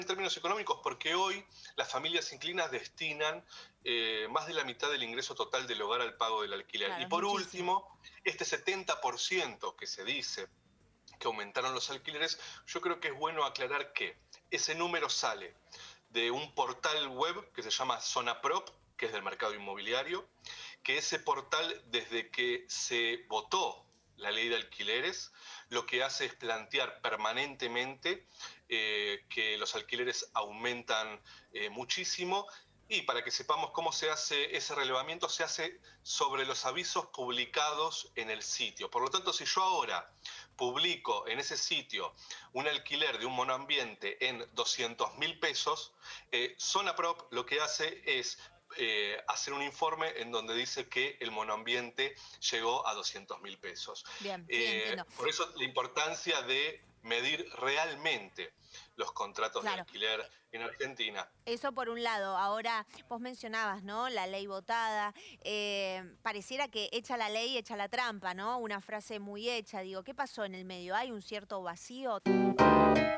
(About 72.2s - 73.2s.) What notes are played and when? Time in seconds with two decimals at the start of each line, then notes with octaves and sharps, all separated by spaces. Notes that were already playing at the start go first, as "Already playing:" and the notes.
72.26 B2 G3 G4
72.59 D2 D#3 G3 G4 B4 C5 D#5
72.95 D#4 E5 G#5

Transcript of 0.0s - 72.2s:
en términos económicos porque hoy las familias inclinas destinan eh, más de la mitad del ingreso total del hogar al pago del alquiler. Claro, y por muchísimo. último, este 70% que se dice que aumentaron los alquileres, yo creo que es bueno aclarar que ese número sale de un portal web que se llama Zona Prop, que es del mercado inmobiliario, que ese portal desde que se votó la ley de alquileres, lo que hace es plantear permanentemente eh, que los alquileres aumentan eh, muchísimo y para que sepamos cómo se hace ese relevamiento, se hace sobre los avisos publicados en el sitio. Por lo tanto, si yo ahora publico en ese sitio un alquiler de un monoambiente en 200 mil pesos, eh, Zona Prop lo que hace es eh, hacer un informe en donde dice que el monoambiente llegó a 200 mil pesos. Bien, Eh, por eso la importancia de medir realmente los contratos Claro. de alquiler en Argentina. Eso por un lado. Ahora, vos mencionabas, ¿no? La ley votada. Eh, pareciera que echa la ley, echa la trampa, ¿no? Una frase muy hecha. Digo, ¿qué pasó en el medio? ¿Hay un cierto vacío